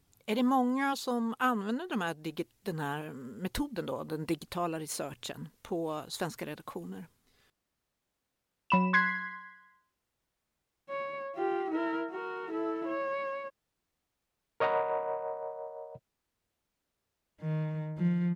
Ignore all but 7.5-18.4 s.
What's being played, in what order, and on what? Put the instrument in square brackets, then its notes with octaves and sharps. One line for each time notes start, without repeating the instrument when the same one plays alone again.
[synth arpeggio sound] F#3 B5 E7
C6 F#6 G#6 B6 C7
[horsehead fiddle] C#5
F4 G4
E4 A#4
F#4 A#4
E4 A4
C#5
[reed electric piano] A#4 C#5 D#5 F#5 A#5 B5
[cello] D#3
F3